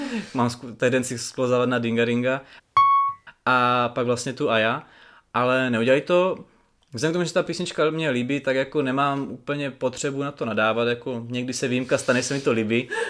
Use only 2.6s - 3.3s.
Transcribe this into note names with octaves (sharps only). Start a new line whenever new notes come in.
C#6